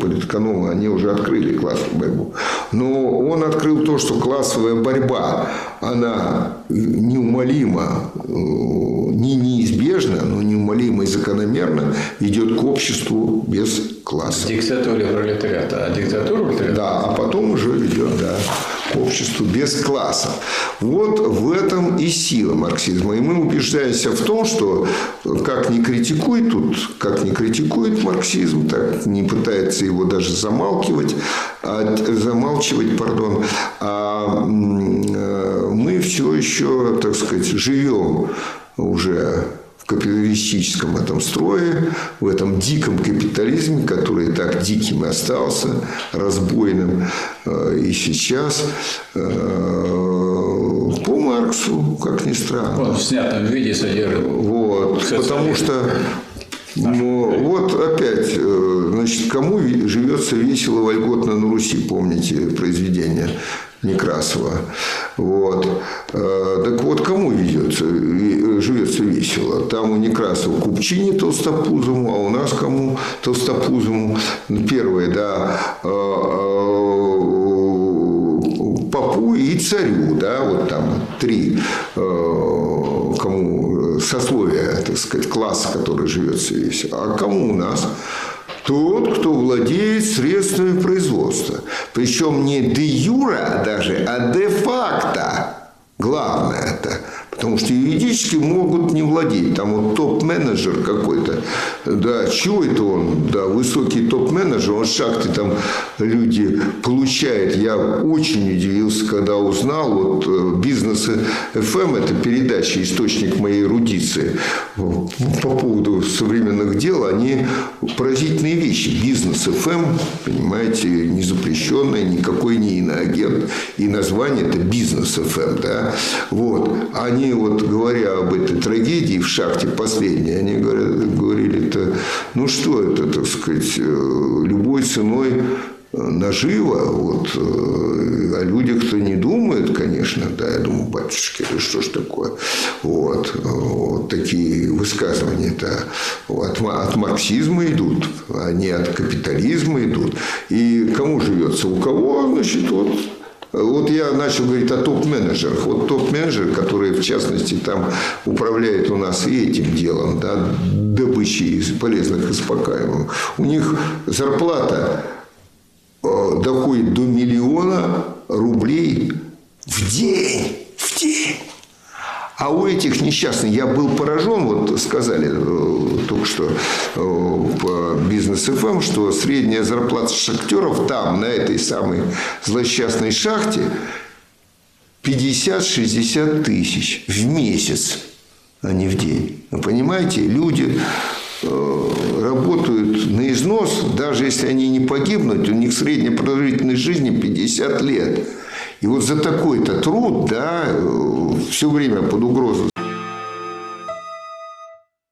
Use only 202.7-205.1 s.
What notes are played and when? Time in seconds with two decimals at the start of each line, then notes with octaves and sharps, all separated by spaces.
202.76 A2 F3 D#6
203.88 E5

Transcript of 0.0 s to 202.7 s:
политэкономы, они уже открыли классовую борьбу. Но он открыл то, что классовая борьба, она неумолимо, э, не неизбежно, но неумолимо и закономерно идет к обществу без класса. Диктатуре пролетариата. А диктатура пролетариата? Да, а потом уже ведет да, обществу без класса. Вот в этом и сила марксизма. И мы убеждаемся в том, что как не критикует тут, как не критикует марксизм, так не пытается его даже замалкивать, а, замалчивать, пардон, а э, мы все еще, так сказать, живем уже капиталистическом этом строе, в этом диком капитализме, который так диким и остался, разбойным э, и сейчас. Э, По Марксу как ни странно. Он в снятом виде содержит. Вот, потому что ну, вот опять, э, значит, кому живется весело, вольготно на Руси, помните произведение Некрасова. Вот. Так вот, кому ведется, ви- живется весело? Там у Некрасова купчине толстопузому, а у нас кому толстопузому? Первое, да, э, э, попу и царю, да, вот там три э, кому сословия, так сказать, класс, который живет весь. А кому у нас? Тот, кто владеет средствами производства. Причем не де юра даже, а де факто. Главное это. Потому что юридически могут не владеть. Там вот топ-менеджер какой-то. Да, чего это он? Да, высокий топ-менеджер. Он в шахте там люди получают. Я очень удивился, когда узнал. Вот э, бизнес FM это передача, источник моей эрудиции. По поводу современных дел, они поразительные вещи. Бизнес FM, понимаете, не запрещенное, никакой не иноагент. И название это бизнес FM, да. Вот. Они вот говоря об этой трагедии в шахте последней, они говорили, это, ну что это, так сказать, э, любой ценой э, нажива, вот, э, о людях-то не думают, конечно, да, я думаю, батюшки, да что ж такое, вот, вот такие высказывания-то от, от марксизма идут, а не от капитализма идут, и кому живется, у кого, значит, вот вот я начал говорить о топ-менеджерах. Вот топ-менеджеры, которые, в частности, там управляют у нас и этим делом, да, добычей полезных ископаемых. У них зарплата э, доходит до миллиона рублей. В день. А у этих несчастных, я был поражен, вот сказали э, только что э, по бизнес ФМ, что средняя зарплата шахтеров там, на этой самой злосчастной шахте, 50-60 тысяч в месяц, а не в день. Вы понимаете, люди э, работают на износ, даже если они не погибнут, у них средняя продолжительность жизни 50 лет. И вот за такой-то труд, да, все время под угрозой